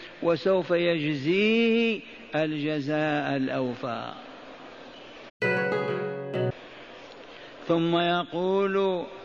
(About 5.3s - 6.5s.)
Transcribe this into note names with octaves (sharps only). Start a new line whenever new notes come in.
C#3 F#3 B4
C#5
G#4
C#3 F#3
B2 F#3